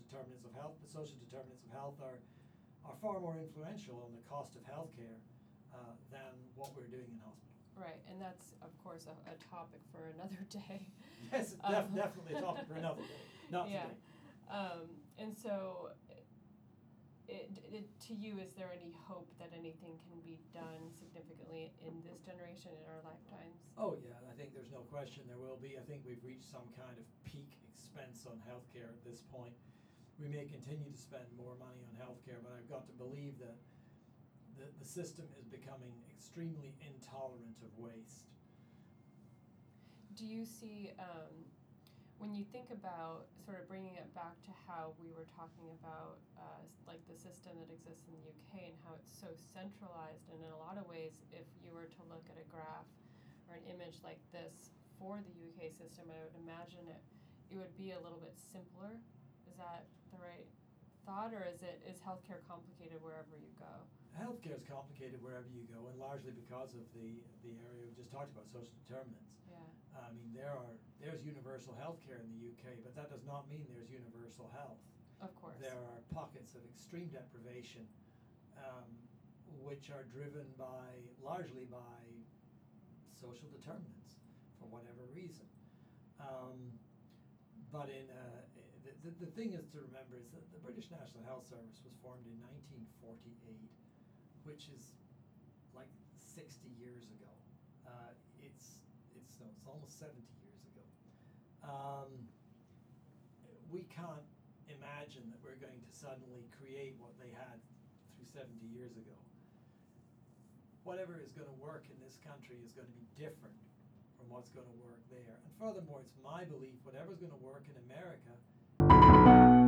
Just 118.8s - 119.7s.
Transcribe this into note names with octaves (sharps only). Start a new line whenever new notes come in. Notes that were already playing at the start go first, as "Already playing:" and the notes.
Already playing: G1
B1 B5
B5
B1
B5
B2 F#5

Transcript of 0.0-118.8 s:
determinants of health, but social determinants of health are are far more influential on the cost of healthcare uh, than what we're doing in hospitals. Right, and that's of course a, a topic for another day. Yes, def- um, definitely a topic for another day, not yeah. today. Um, and so, it, it, to you, is there any hope that anything can be done significantly in this generation in our lifetimes? Oh yeah, I think there's no question there will be. I think we've reached some kind of peak expense on healthcare at this point. We may continue to spend more money on healthcare, but I've got to believe that the, the system is becoming extremely intolerant of waste. Do you see, um, when you think about sort of bringing it back to how we were talking about, uh, like the system that exists in the UK and how it's so centralized, and in a lot of ways, if you were to look at a graph or an image like this for the UK system, I would imagine it it would be a little bit simpler. Is that the right thought, or is it is healthcare complicated wherever you go? Healthcare is complicated wherever you go, and largely because of the the area we just talked about, social determinants. Yeah. I mean, there are there's universal healthcare in the UK, but that does not mean there's universal health. Of course. There are pockets of extreme deprivation, um, which are driven by largely by social determinants for whatever reason. Um, but in uh, the, the, the thing is to remember is that the British National Health Service was formed in 1948, which is like 60 years ago. Uh, it's it's no, it's almost 70 years ago. Um, we can't imagine that we're going to suddenly create what they had through 70 years ago. Whatever is going to work in this country is going to be different from what's going to work there. And furthermore, it's my belief whatever's going to work in America